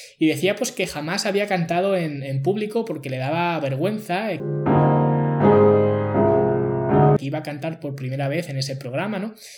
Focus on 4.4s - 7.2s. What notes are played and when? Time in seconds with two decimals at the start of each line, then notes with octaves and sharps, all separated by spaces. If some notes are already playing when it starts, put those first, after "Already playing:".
Already playing: D3 F3 G#3 C4 G4
4.66 F2 D3 G3 A#3 D#4
5.40 G#2 G3 C4 D#4 G#4
6.14 C2 C3 F3 G#3
6.89 D2 D3 G#3 D#4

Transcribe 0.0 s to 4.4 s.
Y decía pues que jamás había cantado en, en público porque le daba vergüenza, eh,